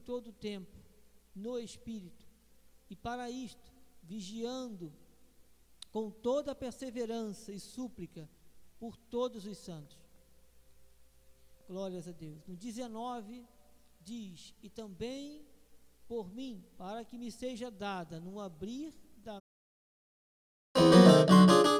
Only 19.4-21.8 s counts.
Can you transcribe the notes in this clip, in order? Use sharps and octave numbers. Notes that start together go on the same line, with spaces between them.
E2 B3 C4
F3 F#3 A#3 B3
C3 D#3 C4 A4
B1 D3 F#4 C6
C#3 D4 F4 G#4
D4 G#4